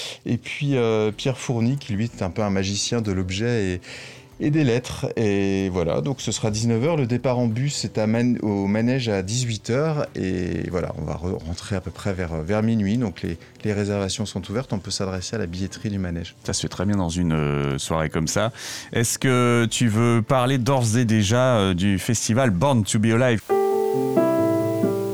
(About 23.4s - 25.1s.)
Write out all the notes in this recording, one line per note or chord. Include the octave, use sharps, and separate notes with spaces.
A3 G4
A3
C3
G3 E4
A2
A2
G3